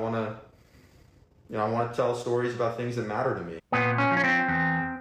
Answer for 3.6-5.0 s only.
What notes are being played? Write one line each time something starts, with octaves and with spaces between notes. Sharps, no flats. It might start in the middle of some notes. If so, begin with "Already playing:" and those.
A#2 B3
C#4
F3
C#4
C4
E2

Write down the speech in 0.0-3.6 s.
want to you know i want to tell stories about things that matter to me